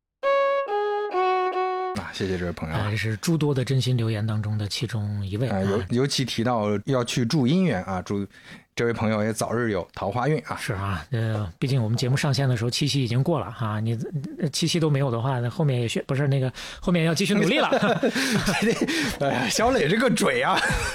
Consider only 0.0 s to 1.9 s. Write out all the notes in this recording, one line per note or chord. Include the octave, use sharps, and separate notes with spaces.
C#5
G#4
F#4
F#4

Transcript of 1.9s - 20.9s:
啊！谢谢这位朋友这。是诸多的真心留言当中的其中一位啊，啊。尤尤其提到要去祝姻缘啊，祝这位朋友也早日有桃花运啊！是啊，呃，毕竟我们节目上线的时候，七夕已经过了啊，你呃七夕都没有的话，那后面也需不是那个后面要继续努力了。哎呀，小磊这个嘴啊！